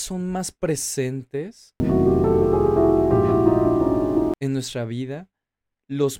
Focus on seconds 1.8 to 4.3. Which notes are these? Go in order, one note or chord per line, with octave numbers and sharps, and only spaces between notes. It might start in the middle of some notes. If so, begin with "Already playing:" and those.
Already playing: F1 E2 C3 D#3 F#3
E4 F#4
F4 G4
G4 A4
F4 G4
G#4
G4
E4 F#4
A#1 G#2 F3 F4 G4
E4 F#4
D#4 F4
D4 E4
C#4 D#4
D#4 F4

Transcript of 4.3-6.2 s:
en nuestra vida los